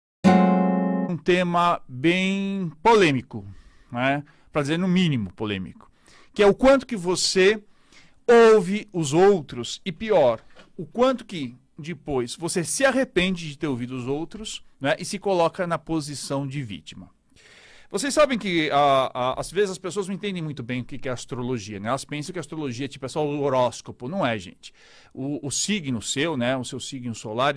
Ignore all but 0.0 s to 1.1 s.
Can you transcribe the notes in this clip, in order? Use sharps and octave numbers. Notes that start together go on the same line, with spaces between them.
F#3 G#3 A3 C4 F4 F#5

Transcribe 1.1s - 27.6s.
um tema bem polêmico, né? Para dizer no mínimo polêmico, que é o quanto que você ouve os outros e pior, o quanto que depois você se arrepende de ter ouvido os outros né, e se coloca na posição de vítima. Vocês sabem que a, a, às vezes as pessoas não entendem muito bem o que é astrologia, né? Elas pensam que astrologia tipo, é só o horóscopo. Não é, gente. O, o signo seu, né? O seu signo solar,